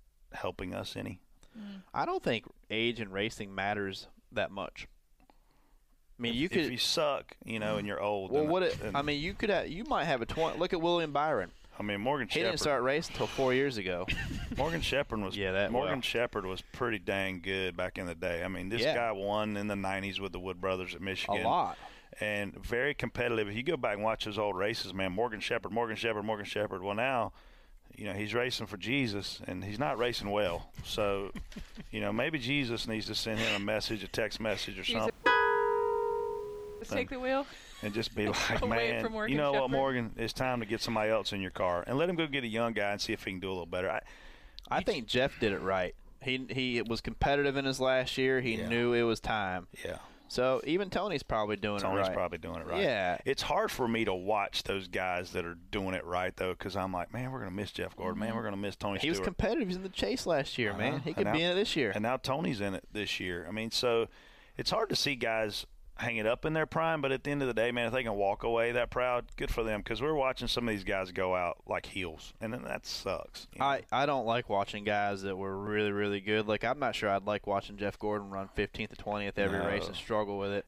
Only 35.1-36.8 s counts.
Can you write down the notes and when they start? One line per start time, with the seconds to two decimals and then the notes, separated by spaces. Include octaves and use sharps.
35.26 G#4 A#4 B4 G#6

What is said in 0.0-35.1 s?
helping us any. I don't think age in racing matters that much. I mean, you could. if you suck, you know, and you're old. well, then- what? It, then- I mean, you could. Have, you might have a 20. Look at William Byron. I mean, Morgan Shepherd. He Shepherd. didn't start racing until four years ago. Morgan Shepherd was Yeah, that Morgan well. Shepherd was pretty dang good back in the day. I mean, this Yeah. guy won in the '90s with the Wood Brothers at Michigan. A lot. and very competitive. If you go back and watch his old races, man, Morgan Shepherd, Morgan Shepherd, Morgan Shepherd. Well, now, you know, he's racing for Jesus, and he's not racing well. So, you know, maybe Jesus needs to send him a message, a text message or Jesus,